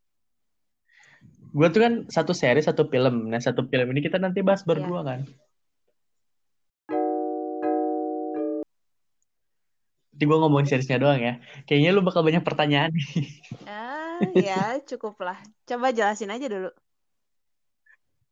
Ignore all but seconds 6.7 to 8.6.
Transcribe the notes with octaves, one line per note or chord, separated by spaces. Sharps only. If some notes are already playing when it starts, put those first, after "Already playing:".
D#4 F#4 A#4 D5 F#5
D#4 F#4 A#4 D5 F#5
D#4 A4 D5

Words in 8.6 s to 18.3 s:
Nanti gue ngomongin seriesnya doang ya. Kayaknya lu bakal banyak pertanyaan. ah, ya cukup lah. Coba jelasin aja dulu.